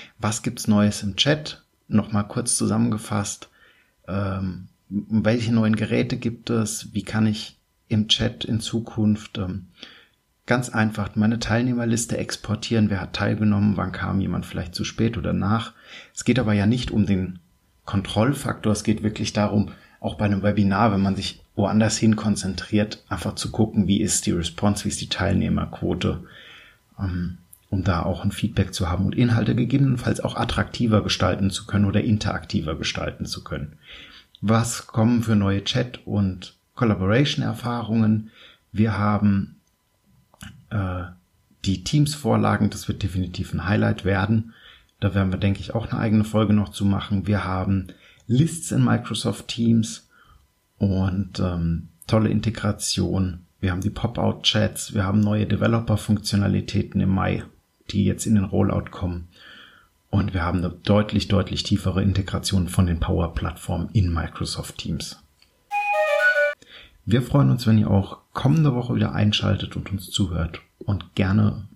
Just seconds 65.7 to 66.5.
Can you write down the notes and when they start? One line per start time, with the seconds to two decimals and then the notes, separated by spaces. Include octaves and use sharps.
65.71 G#5
65.93 D#5
66.07 D5
66.19 F#6
66.35 D5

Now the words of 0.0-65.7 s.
was gibt's Neues im Chat, nochmal kurz zusammengefasst, ähm, welche neuen Geräte gibt es, wie kann ich im Chat in Zukunft ähm, ganz einfach meine Teilnehmerliste exportieren, wer hat teilgenommen, wann kam jemand vielleicht zu spät oder nach. Es geht aber ja nicht um den Kontrollfaktor, es geht wirklich darum, auch bei einem Webinar, wenn man sich woanders hin konzentriert, einfach zu gucken, wie ist die Response, wie ist die Teilnehmerquote, ähm, um da auch ein Feedback zu haben und Inhalte gegebenenfalls auch attraktiver gestalten zu können oder interaktiver gestalten zu können. Was kommen für neue Chat- und Collaboration-Erfahrungen? Wir haben äh, die Teams-Vorlagen, das wird definitiv ein Highlight werden. Da werden wir, denke ich, auch eine eigene Folge noch zu machen. Wir haben Lists in Microsoft Teams und ähm, tolle Integration. Wir haben die Pop-out-Chats, wir haben neue Developer-Funktionalitäten im Mai die jetzt in den Rollout kommen. Und wir haben eine deutlich, deutlich tiefere Integration von den Power-Plattformen in Microsoft Teams.